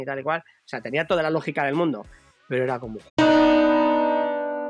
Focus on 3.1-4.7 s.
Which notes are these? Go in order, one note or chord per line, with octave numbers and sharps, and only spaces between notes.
B3 D4 D#4